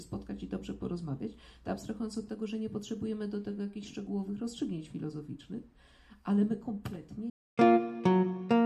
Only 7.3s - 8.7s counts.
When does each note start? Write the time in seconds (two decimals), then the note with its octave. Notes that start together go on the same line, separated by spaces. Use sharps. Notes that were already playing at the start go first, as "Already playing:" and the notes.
7.59 A#3 F4
8.05 F#3
8.51 A#3